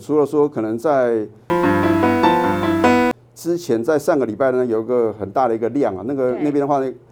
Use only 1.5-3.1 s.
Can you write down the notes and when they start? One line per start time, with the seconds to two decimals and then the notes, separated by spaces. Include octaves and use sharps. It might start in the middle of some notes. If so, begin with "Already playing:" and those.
Already playing: F3 B5
1.63 G2
1.83 E4
2.03 B3
2.23 F3 A5
2.43 G2
2.63 E4
2.84 B3